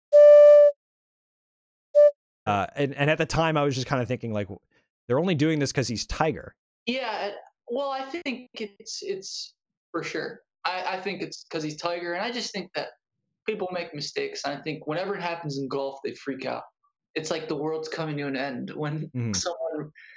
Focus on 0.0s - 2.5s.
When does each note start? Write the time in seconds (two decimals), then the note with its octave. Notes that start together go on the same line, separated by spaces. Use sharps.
0.13 D5
1.95 D5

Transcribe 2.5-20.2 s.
Uh, and and at the time, I was just kind of thinking like they're only doing this because he's Tiger. Yeah. Well, I think it's it's for sure. I, I think it's because he's Tiger, and I just think that people make mistakes. I think whenever it happens in golf, they freak out. It's like the world's coming to an end when mm. someone